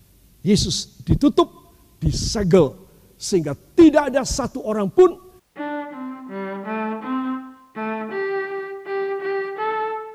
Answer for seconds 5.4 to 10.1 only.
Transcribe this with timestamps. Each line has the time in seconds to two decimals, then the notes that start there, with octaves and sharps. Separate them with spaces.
5.57 D4
5.94 C4
6.30 G3
6.66 A3
7.03 C4
7.75 A3
8.12 G4
8.86 G4
9.22 G4
9.59 A4